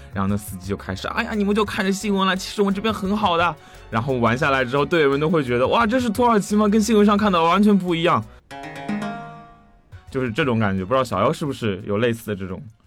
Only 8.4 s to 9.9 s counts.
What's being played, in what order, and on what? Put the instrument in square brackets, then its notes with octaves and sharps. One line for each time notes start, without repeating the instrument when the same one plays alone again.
[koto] C#3
D#3
C#3
[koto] D#3 [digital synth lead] G#3
[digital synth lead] G#3 [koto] A#3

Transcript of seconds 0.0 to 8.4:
然后那司机就开始：“哎呀，你们就看着新闻了，其实我们这边很好的。”然后玩下来之后，队友们都会觉得：“哇，这是土耳其吗？跟新闻上看到完全不一样。”